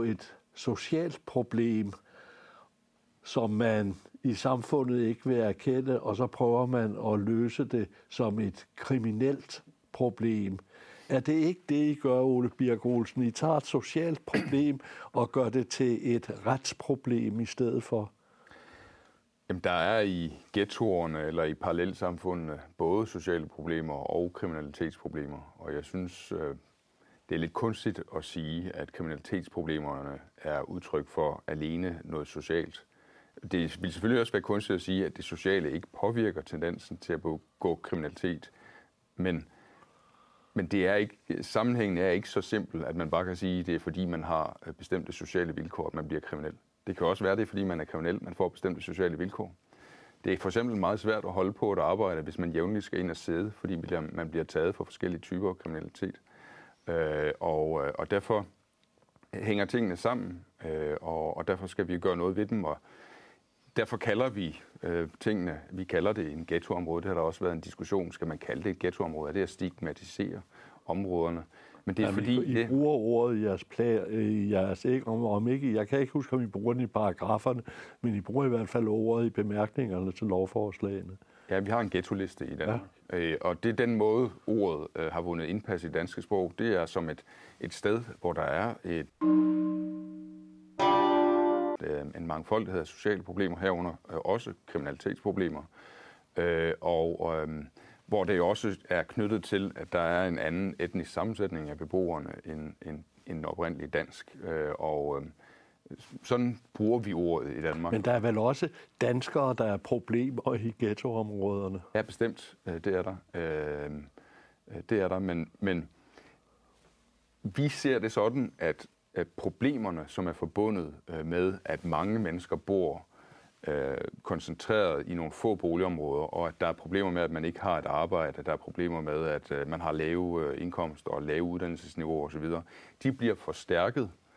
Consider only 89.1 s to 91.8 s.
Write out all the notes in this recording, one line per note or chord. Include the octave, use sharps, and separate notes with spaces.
F#3 D#4
G3 D4 F4 D5